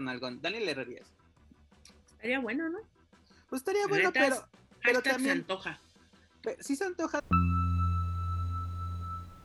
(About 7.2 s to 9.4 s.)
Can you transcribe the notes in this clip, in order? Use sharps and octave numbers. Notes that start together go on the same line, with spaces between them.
F2 E6